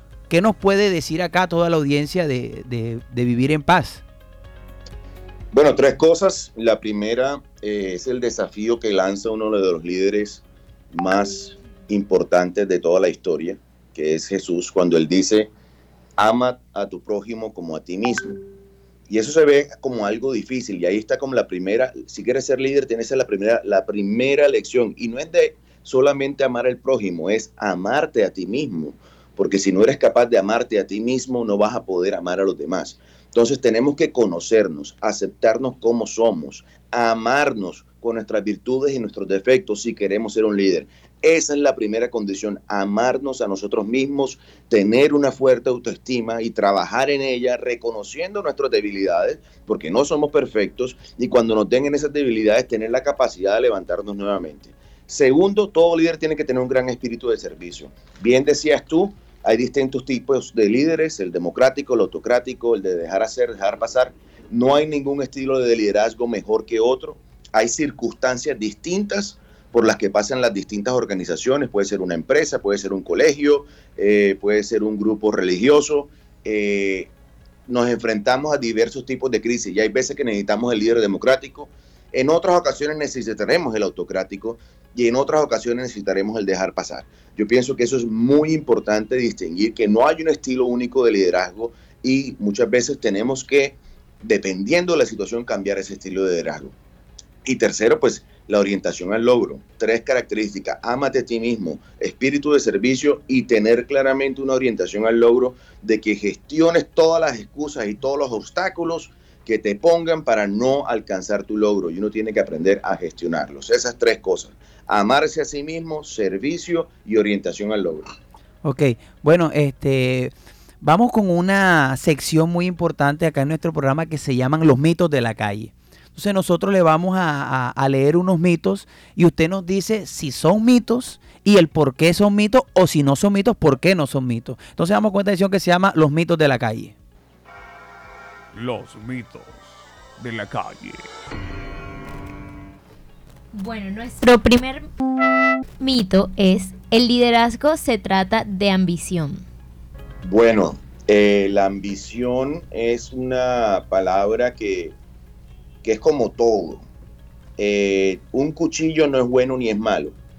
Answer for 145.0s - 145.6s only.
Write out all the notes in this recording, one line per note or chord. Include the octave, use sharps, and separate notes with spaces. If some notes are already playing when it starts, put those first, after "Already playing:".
Already playing: C4
E5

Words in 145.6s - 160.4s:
mito es el liderazgo se trata de ambición. Bueno, eh, la ambición es una palabra que que es como todo. Eh, un cuchillo no es bueno ni es malo.